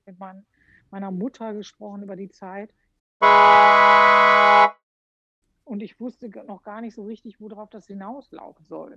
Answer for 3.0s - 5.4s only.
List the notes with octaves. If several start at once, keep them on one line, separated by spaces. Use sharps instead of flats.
G#3 G#4 B4 E5 B5 C#6